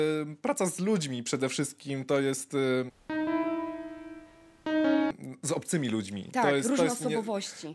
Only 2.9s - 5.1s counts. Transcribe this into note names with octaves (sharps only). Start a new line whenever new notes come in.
D#4
E4
E4
D#4
C#4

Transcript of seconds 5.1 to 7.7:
z obcymi ludźmi. Tak, to jest, różne to jest osobowości.